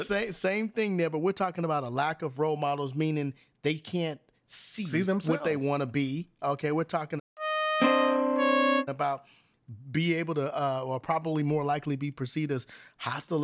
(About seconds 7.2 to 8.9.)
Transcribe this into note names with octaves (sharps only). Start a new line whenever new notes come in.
D#5
C4 D4 C5
C#5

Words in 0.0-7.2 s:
same, same thing there, but we're talking about a lack of role models, meaning they can't see, See what they want to be. Okay, we're talking